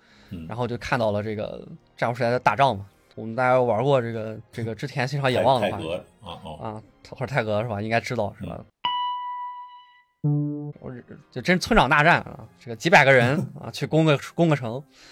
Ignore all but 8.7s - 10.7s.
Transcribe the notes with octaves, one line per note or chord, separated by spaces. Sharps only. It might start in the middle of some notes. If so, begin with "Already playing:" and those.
B5
D3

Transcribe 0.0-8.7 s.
嗯然后就看到了这个战国时代的打仗嘛。我们大家玩过这个这个织田信长野望的话，啊，或者泰格是吧？应该知道是吧？